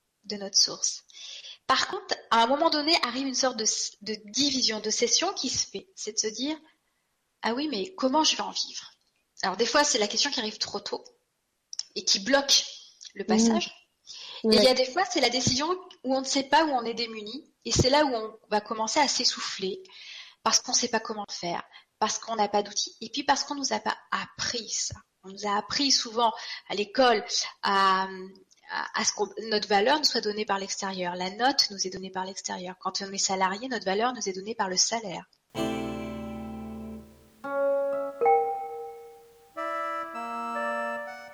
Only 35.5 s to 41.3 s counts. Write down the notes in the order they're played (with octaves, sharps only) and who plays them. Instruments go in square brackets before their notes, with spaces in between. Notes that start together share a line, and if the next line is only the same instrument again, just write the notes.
[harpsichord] D2 C3 E4 C5 D5 D6
[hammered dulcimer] C#4
E5
[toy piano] A#4 G5
[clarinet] E4 [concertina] D5 E5
[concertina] A#3 E6
[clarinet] D5
[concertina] F#5